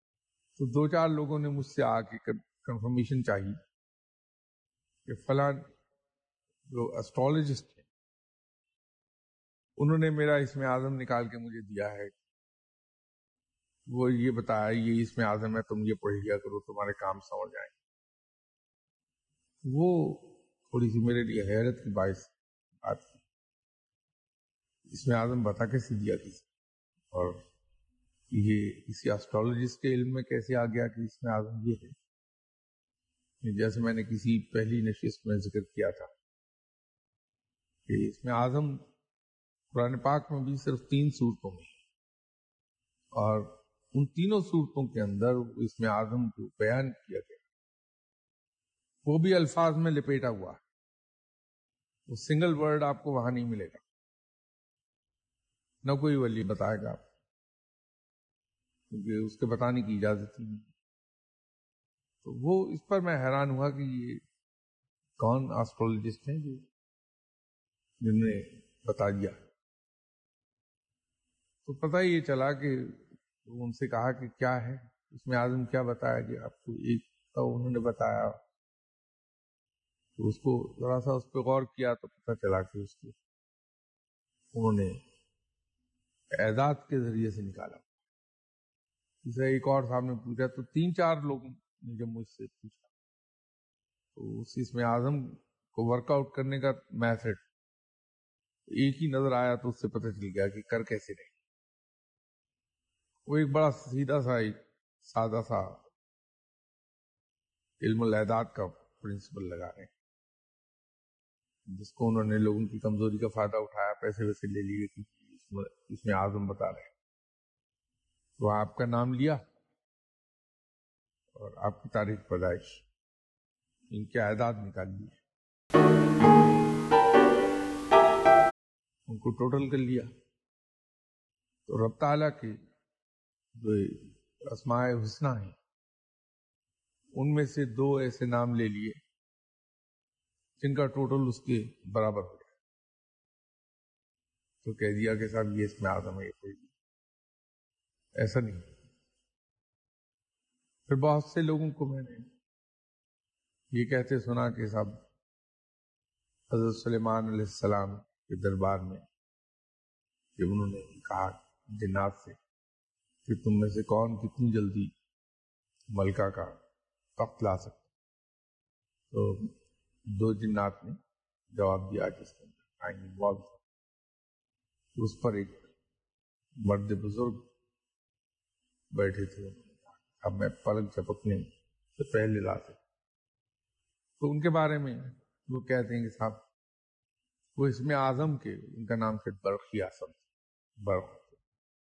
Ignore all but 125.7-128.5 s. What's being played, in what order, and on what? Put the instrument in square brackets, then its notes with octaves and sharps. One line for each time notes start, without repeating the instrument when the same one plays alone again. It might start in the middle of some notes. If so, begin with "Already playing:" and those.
[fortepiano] D#3 A3 D4 F#4
A#2 D#3 G#4
A#4 G5 A5 B5
B3 D4 F#4 G4
G4 E5 G#5 A#5 D6
E5 G5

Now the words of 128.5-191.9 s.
ان کو ٹوٹل کر لیا۔ تو رب تعالیٰ کے جو اسماء حسنہ ہیں، ان میں سے دو ایسے نام لے لیے جن کا ٹوٹل اس کے برابر ہو جائے۔ تو کہہ دیا کہ صاحب یہ اس میں آزم ہے، کوئی ایسا نہیں۔ پھر بہت سے لوگوں کو میں نے یہ کہتے سنا کہ صاحب، حضرت سلیمان علیہ السلام کے دربار میں جب انہوں نے کہا جنات سے کہ تم میں سے کون کتنی جلدی ملکہ کا تخت لا سکتا تو دو جنات نے جواب دیا جس کے اندر اس پر ایک مرد بزرگ بیٹھے تھے۔ اب میں پلک چپکنے سے پہلے لا سکتا تو ان کے بارے میں وہ کہتے ہیں کہ صاحب، وہ اس میں اعظم کے، ان کا نام سے برقی آسم برق